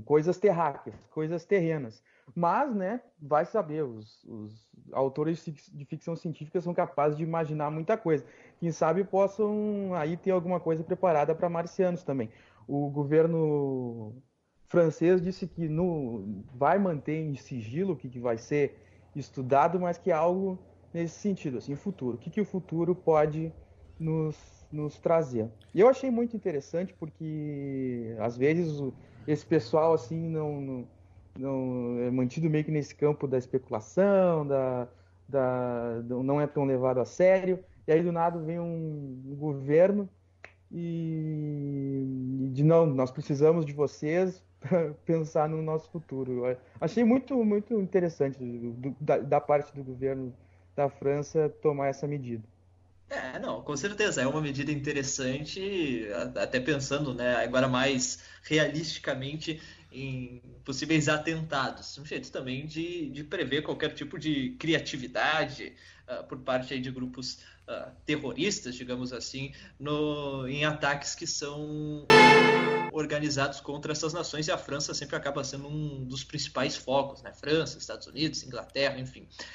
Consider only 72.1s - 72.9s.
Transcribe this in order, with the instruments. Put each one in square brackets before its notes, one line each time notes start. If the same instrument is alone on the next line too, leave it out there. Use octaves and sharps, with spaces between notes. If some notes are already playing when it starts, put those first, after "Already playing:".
Already playing: [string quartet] D3 F3 G#3 B3 A4